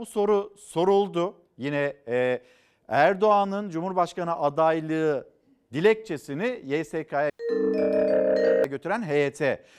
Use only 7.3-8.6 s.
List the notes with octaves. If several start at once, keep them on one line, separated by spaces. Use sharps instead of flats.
A#4
G3 C4 D#4 A4
D#5
D5
D#5
D5
C5
A#4
C5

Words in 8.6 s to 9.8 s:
götüren heyete